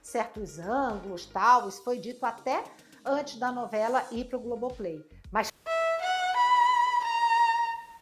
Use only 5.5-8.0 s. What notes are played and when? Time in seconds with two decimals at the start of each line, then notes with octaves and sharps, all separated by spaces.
5.67 E5
6.02 F#5
6.37 B5
7.04 A#5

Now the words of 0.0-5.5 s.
certos ângulos, tal, isso foi dito até antes da novela ir para o Globoplay. Mas